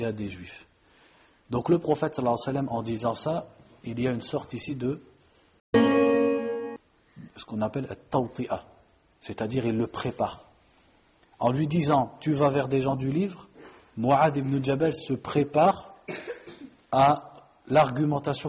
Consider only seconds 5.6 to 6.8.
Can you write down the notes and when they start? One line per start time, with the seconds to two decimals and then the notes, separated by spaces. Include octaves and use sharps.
5.74 A#3 C#4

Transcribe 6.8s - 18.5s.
ce qu'on appelle tawti'a, c'est-à-dire il le prépare. En lui disant, tu vas vers des gens du livre, Mu'ad ibn Jabal se prépare à l'argumentation